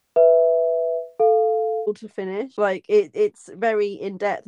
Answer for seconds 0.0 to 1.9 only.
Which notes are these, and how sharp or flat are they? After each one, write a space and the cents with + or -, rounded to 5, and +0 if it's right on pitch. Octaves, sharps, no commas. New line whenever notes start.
B4 +0 E5 +0
A4 +0 F5 +0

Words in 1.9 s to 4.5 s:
to finish. Like it, it's very in depth.